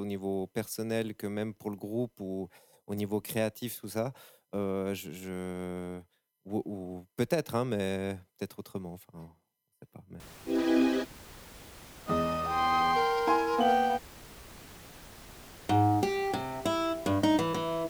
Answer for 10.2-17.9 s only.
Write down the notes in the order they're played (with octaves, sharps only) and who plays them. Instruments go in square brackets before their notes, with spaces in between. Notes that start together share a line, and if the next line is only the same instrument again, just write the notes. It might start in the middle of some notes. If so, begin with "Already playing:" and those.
[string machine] C4 E4 G4 B4 D#5 G#5
[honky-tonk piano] E2 G#3 [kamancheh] D#5 [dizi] D#6
[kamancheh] G5 C6
[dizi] A#4
[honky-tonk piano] E4 G#5 C6
[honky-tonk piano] A#3 F#7 [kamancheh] B3 G5
[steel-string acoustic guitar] G#2
G4
C3
E4
G2
D#4
E3
E3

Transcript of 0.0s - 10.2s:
au niveau personnel que même pour le groupe ou au niveau créatif, tout ça. euh, je, je- ou, peut-être, hein, mais peut-être autrement. Enfin, pas.